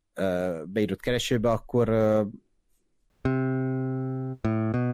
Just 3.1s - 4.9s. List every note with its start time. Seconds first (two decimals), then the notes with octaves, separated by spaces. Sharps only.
3.25 C3
4.45 A2
4.74 B2